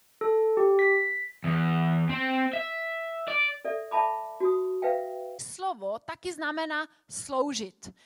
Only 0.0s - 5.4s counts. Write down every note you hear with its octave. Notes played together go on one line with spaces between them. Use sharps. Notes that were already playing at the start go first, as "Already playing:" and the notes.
A4
G4
B6
E2
C4
E5
D5
A4 D5 E5
E5 A5 B5 D6
F#4 D#6
B4 E5 F5 G5